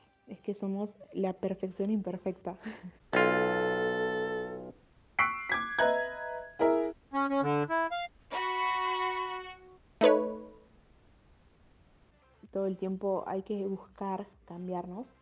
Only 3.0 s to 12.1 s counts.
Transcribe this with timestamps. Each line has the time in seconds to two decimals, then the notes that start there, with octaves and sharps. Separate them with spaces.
3.13 B1 F4 A4
5.19 C#6 E6 F#6 B6 C7 D7
5.49 D6 G#6 B6
5.79 B4 D#5 E5 A#5 F#6 G#6
6.59 E4 G#4 A#4 E5
7.13 C#4
7.29 C#4
7.42 D3
7.70 E4
7.91 F5
8.32 F#4 B5
10.01 A3 D#4 B4 C#5